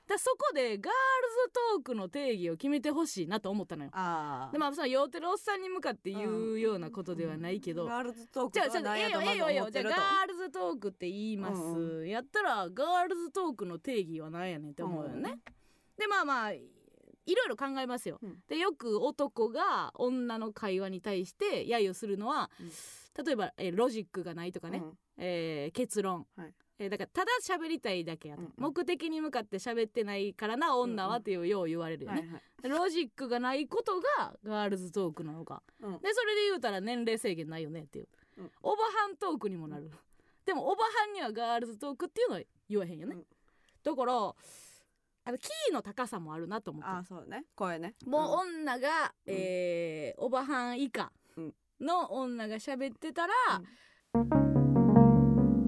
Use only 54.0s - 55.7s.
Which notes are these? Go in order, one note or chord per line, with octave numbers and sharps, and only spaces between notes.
C#2 A#3
D#4
C#2 C#4
C#3 B3
F#3 A#3
G#3
C#2 A#3
C#2
C#3 B3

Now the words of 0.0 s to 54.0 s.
らそこでガールズトークの定義を決めてほしいなと思ったのよ。ああでまあその酔うてるおっさんに向かって言うようなことではないけど、ガールズトークじゃあじゃあええよええよええよじゃあガガールズトークって言います、うんやったらガールズトークの定義は何やねんって思うよね、でまあまあいろいろ考えますよ、うん。でよく男が女の会話に対して揶揄するのは、例えば、えーロジックがないとかね、えー結論、はい。えーだからただ喋りたいだけやと、うんうん。目的に向かって喋ってないからな女はっていうよう言われるよね、はいはい。ロジックがないことがガールズトークなのか。うん。でそれで言うたら年齢制限ないよねっていう、うん。オバハントークにもなる、でもオバハンにはガールズトークっていうのは言わへんよね、うん。だからあのキーの高さもあるなと思って。ああそうね。声ね。もう女が、うん。えーオバハン以下うんの女が喋ってたら、うん。